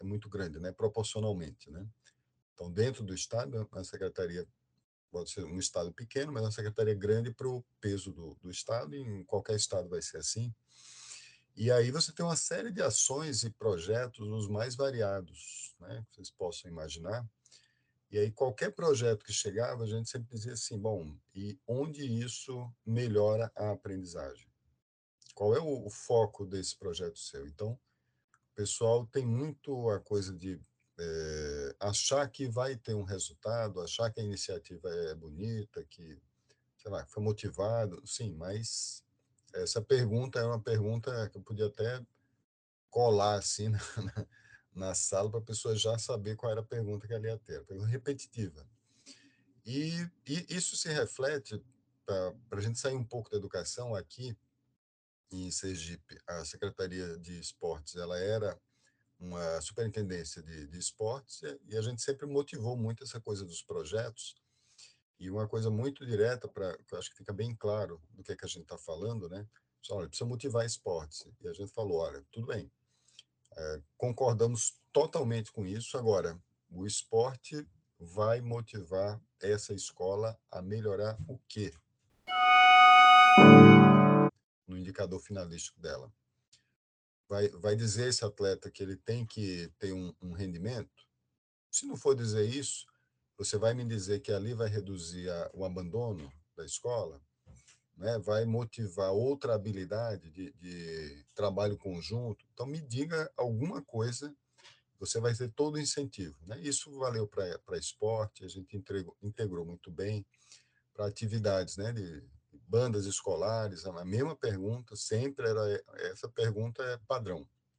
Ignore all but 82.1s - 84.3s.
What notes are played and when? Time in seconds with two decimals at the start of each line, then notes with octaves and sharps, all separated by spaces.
82.33 F#5 D#6
83.37 A2 D3 G3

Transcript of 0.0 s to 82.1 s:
muito grande, né, proporcionalmente, né? Então, dentro do estado, é uma secretaria pode ser um estado pequeno, mas é uma secretaria grande para o peso do, do estado, e em qualquer estado vai ser assim. E aí você tem uma série de ações e projetos os mais variados, né, que vocês possam imaginar. E aí qualquer projeto que chegava, a gente sempre dizia assim, bom, e onde isso melhora a aprendizagem? Qual é o, o foco desse projeto seu? Então, o pessoal tem muito a coisa de é, achar que vai ter um resultado, achar que a iniciativa é bonita, que, sei lá, foi motivado, sim, mas essa pergunta é uma pergunta que eu podia até colar assim na, na, sala para a pessoa já saber qual era a pergunta que ela ia ter, pergunta repetitiva. E, e isso se reflete, para a gente sair um pouco da educação aqui, em Sergipe, a Secretaria de Esportes, ela era uma superintendência de, de esportes e a gente sempre motivou muito essa coisa dos projetos e uma coisa muito direta para que eu acho que fica bem claro do que é que a gente está falando, né? Só, olha, precisa motivar esportes e a gente falou, olha, tudo bem, é, concordamos totalmente com isso. Agora, o esporte vai motivar essa escola a melhorar o quê